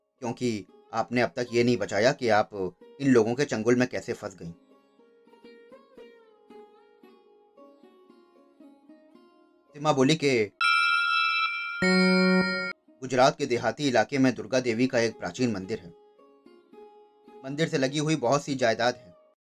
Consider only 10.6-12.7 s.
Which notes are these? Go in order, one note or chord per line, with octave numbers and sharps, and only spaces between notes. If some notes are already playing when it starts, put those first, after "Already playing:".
E6 F6 D7
F#3 A#6 C#7